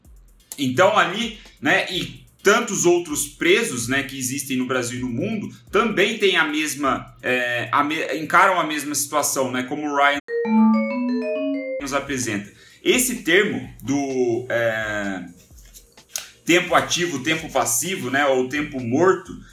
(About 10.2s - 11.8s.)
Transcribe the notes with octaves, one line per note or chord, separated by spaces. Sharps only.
A#4
A3
D6
C#5
B3
A4
D#5
C#4
C5